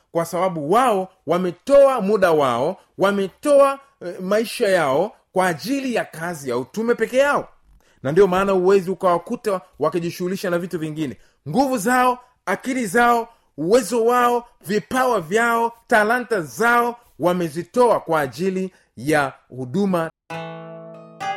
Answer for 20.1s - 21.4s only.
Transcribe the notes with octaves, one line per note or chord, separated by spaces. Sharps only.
E3 A3
D#5
D3 G4 G#4 G5